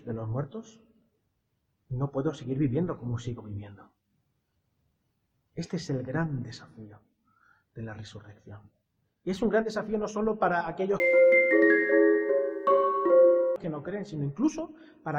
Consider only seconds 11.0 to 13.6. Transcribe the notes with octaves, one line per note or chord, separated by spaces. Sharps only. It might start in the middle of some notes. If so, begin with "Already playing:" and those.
Already playing: F4 C5 C7
F4 C5
C7
E4 G#4 C#5 A#6
A#6
G#6
E4 G#4 C#5
G4 C#5
G4 C#5 C#6
F4 C5